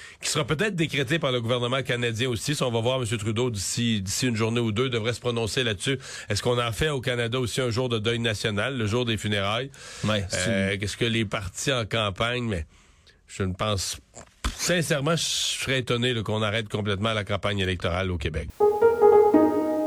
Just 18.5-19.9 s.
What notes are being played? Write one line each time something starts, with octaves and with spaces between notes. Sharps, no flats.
G#4
A#4
G#4
G#4
D#4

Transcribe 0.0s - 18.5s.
qui sera peut-être décrété par le gouvernement canadien aussi. Si on va voir M. Trudeau d'ici d'ici une journée ou deux, devrait se prononcer là-dessus. Est-ce qu'on en fait au Canada aussi un jour de deuil national, le jour des funérailles? Ouais, euh, Qu'est-ce que les partis en campagne, mais je ne pense Sincèrement, je serais étonné qu'on arrête complètement la campagne électorale au Québec.